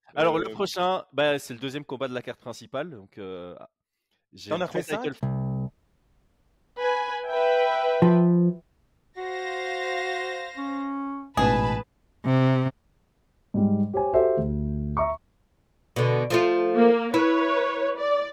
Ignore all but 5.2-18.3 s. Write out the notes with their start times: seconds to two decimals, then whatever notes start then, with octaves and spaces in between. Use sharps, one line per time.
5.23 C2
6.78 B4 G#5
7.28 B4 E5 G5
8.02 F3
9.17 F#4 C5 F5 A#6
10.57 C#4
11.37 A1 G#2 B2 B3 G#4 B4 A5 B5
12.25 C3
13.54 G#2 G3 G#3
13.94 G4 C5 C#5 G#5
14.13 F#4 G4 A4 C5 E5
14.37 D2
14.97 E5 A#5 C#6
15.96 B2 D3
16.30 F3 A3 F4
16.75 A#3
17.14 E4 B4 C#5
17.99 D5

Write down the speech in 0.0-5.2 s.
Alors le prochain, bah c'est le deuxième combat de la carte principale, donc J'en as fait 5